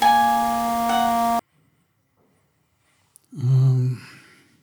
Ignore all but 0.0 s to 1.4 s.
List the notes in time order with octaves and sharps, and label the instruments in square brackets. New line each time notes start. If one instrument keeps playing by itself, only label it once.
[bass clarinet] A#3 [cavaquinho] G#5
[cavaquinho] F#5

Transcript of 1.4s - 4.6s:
Ehm,